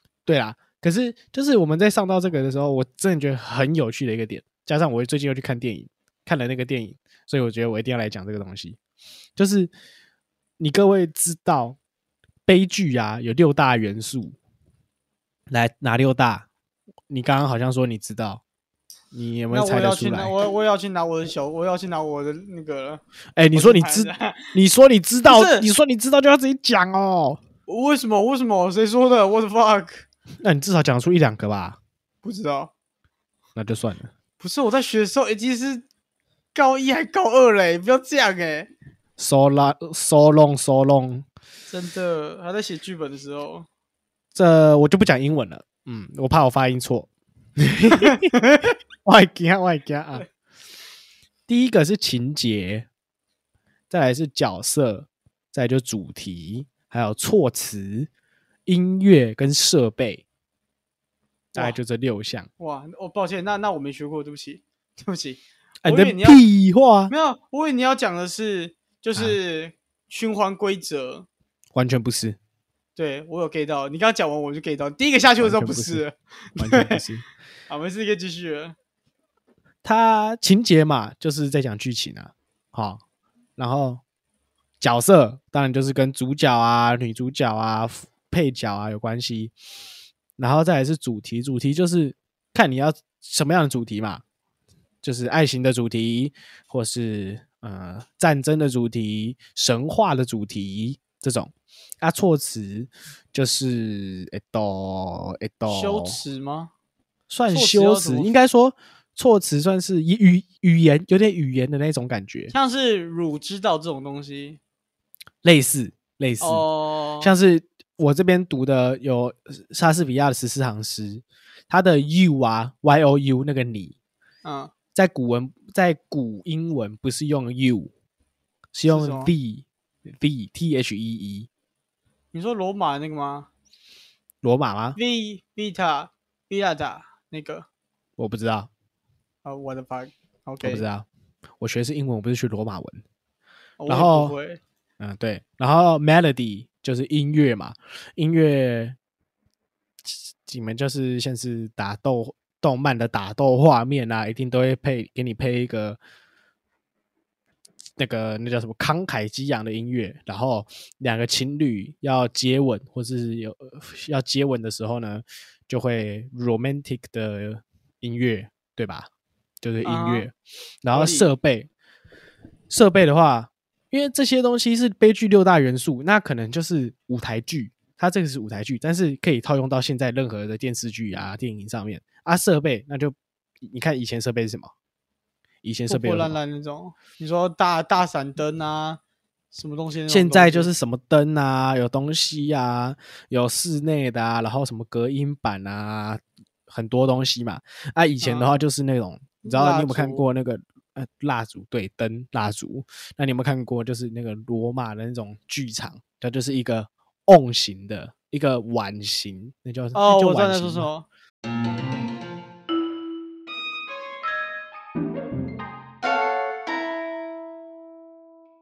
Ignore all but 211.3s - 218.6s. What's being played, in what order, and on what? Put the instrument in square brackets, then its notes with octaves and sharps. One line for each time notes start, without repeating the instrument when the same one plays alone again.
[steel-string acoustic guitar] A#2
G2
C3
A#3
F4
F3
[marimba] E4
[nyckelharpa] D#6
C#5 C6
[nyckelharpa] D#5 [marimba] E6 G#6
[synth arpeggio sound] G#5 A5 D#6 C#7 D#7
E3 A3 B3 D4 G4
A#4 C5 C#5 F5
F2 C3 G3
A3 C7
G5 G#5 A#5 C6 D#6
[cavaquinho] A4 C#5 F5 F#5
E4 A#5